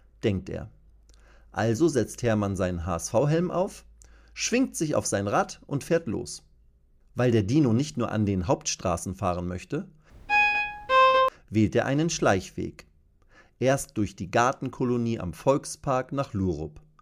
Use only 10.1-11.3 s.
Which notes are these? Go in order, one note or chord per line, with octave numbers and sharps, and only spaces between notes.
G#5
C5